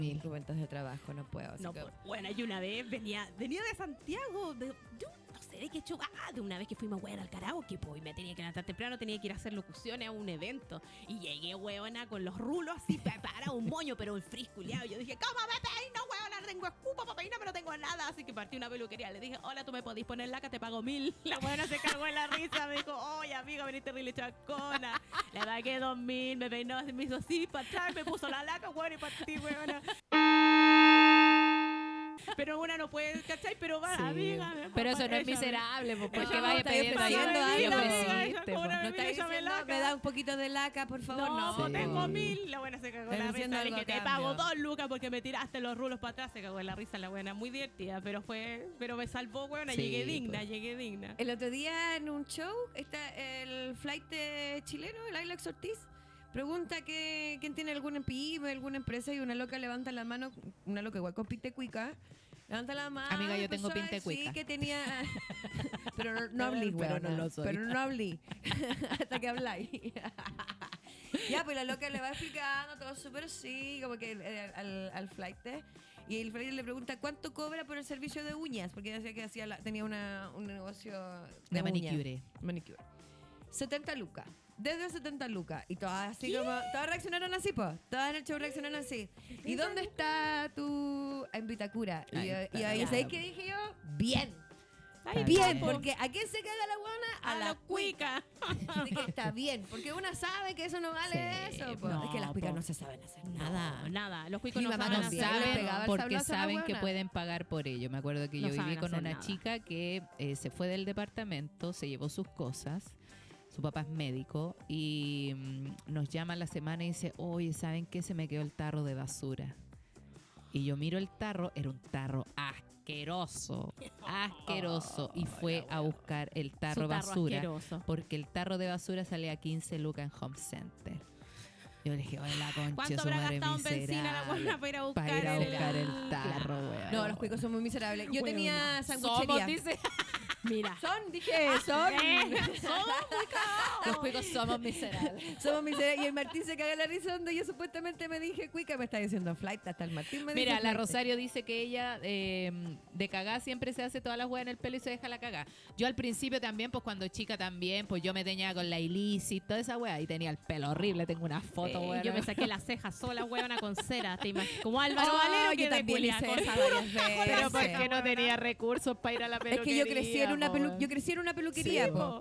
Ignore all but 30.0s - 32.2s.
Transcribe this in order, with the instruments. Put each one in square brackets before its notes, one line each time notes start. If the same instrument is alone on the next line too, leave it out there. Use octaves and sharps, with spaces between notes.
[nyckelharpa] D#4 A5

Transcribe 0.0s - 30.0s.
mis cuentas de trabajo, no puedo. así No, que- por- bueno, y una vez venía, venía de Santiago, de, de un- no sé de qué chuga, ah, de una vez que fuimos weón al karaoke, pues, y me tenía que levantar temprano, tenía que ir a hacer locuciones a un evento. Y llegué, weona, con los rulos así, pa- para un moño, pero un frisculeado. Yo dije, ¿cómo me peino? No tengo escupa para peinar, pero no tengo nada. Así que partí una peluquería. Le dije, hola, tú me podís poner laca, te pago mil. La weona se cagó en la risa, me dijo, oye, amiga, veniste terrible chacona. Le pagué dos mil, me peinó, me hizo así, para atrás, me puso la laca, weón, y partí, weona.